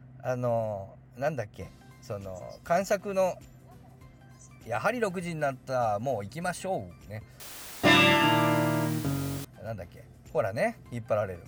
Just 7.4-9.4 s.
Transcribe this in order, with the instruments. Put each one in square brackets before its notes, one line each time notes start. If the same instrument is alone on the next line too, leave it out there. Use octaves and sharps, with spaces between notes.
[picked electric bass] G#2 C#3 F#3 [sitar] A#3 D4 E4
[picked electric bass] A#2 D#3
F#1 C#3